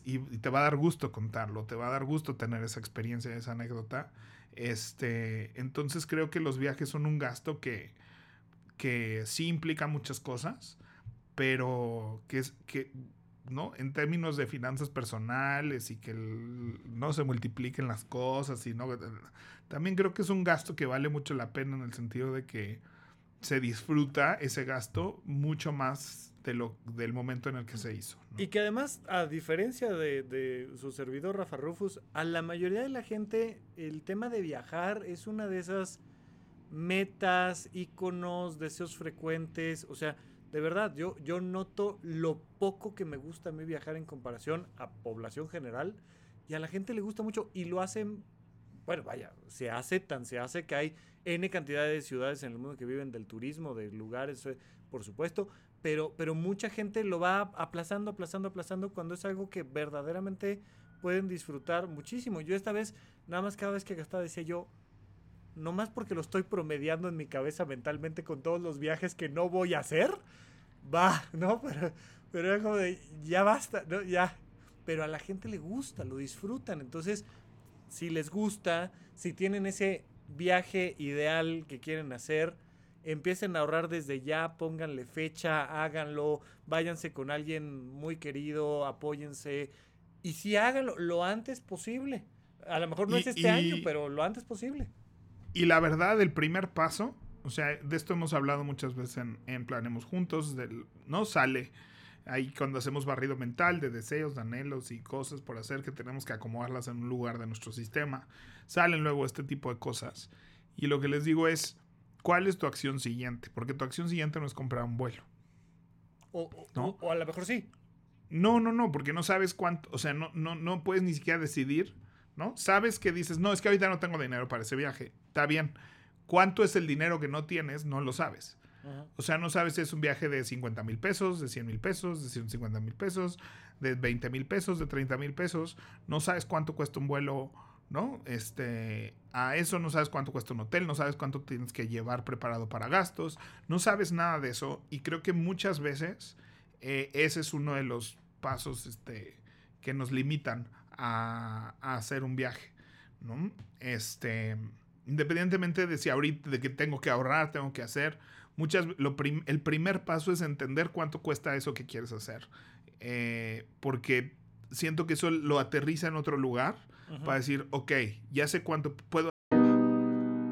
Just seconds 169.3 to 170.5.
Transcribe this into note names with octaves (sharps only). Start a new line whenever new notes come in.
B2 G3 B3 D#4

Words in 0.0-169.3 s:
y, y te va a dar gusto contarlo, te va a dar gusto tener esa experiencia, esa anécdota. Este, entonces creo que los viajes son un gasto que, que sí implica muchas cosas, pero que es que ¿no? En términos de finanzas personales y que el- no se multipliquen las cosas y no también creo que es un gasto que vale mucho la pena en el sentido de que se disfruta ese gasto mucho más de lo, del momento en el que se hizo. Y que además, a diferencia de, de su servidor Rafa Rufus, a la mayoría de la gente el tema de viajar es una de esas metas, íconos, deseos frecuentes. O sea, de verdad, yo, yo noto lo poco que me gusta a mí viajar en comparación a población general. Y a la gente le gusta mucho y lo hacen, bueno, vaya, se hace tan se hace que hay N cantidad de ciudades en el mundo que viven del turismo, de lugares, eh, por supuesto, pero, pero mucha gente lo va aplazando, aplazando, aplazando cuando es algo que verdaderamente pueden disfrutar muchísimo. Yo esta vez, nada más cada vez que gastaba decía yo, no más porque lo estoy promediando en mi cabeza mentalmente con todos los viajes que no voy a hacer, va, ¿no? Pero, pero era como de, ya basta, ¿no? Ya. Pero a la gente le gusta, lo disfrutan. Entonces, si les gusta, si tienen ese viaje ideal que quieren hacer, empiecen a ahorrar desde ya, pónganle fecha, háganlo, váyanse con alguien muy querido, apóyense. Y sí, háganlo lo antes posible. A lo mejor no Y- es este y- año, pero lo antes posible. Y la verdad, el primer paso O sea, de esto hemos hablado muchas veces en, en Planemos Juntos, del, no sale ahí cuando hacemos barrido mental de deseos, de anhelos y cosas por hacer que tenemos que acomodarlas en un lugar de nuestro sistema. Salen luego este tipo de cosas. Y lo que les digo es, ¿cuál es tu acción siguiente? Porque tu acción siguiente no es comprar un vuelo. O, o a lo mejor sí. No, no, no, porque no sabes cuánto, o sea, no, no, no puedes ni siquiera decidir, ¿no? Sabes que dices, no, es que ahorita no tengo dinero para ese viaje. Está bien. ¿Cuánto es el dinero que no tienes? No lo sabes. O sea, no sabes si es un viaje de 50 mil pesos, de 100 mil pesos, de 150 mil pesos, de 20 mil pesos, de 30 mil pesos. No sabes cuánto cuesta un vuelo, ¿no? Este, a eso no sabes cuánto cuesta un hotel, no sabes cuánto tienes que llevar preparado para gastos, no sabes nada de eso. Y creo que muchas veces eh, ese es uno de los pasos este, que nos limitan a, hacer un viaje, ¿no? Este independientemente de si ahorita de que tengo que ahorrar, tengo que hacer, muchas lo el primer paso es entender cuánto cuesta eso que quieres hacer. Eh, porque siento que eso lo aterriza en otro lugar para decir, ok, ya sé cuánto puedo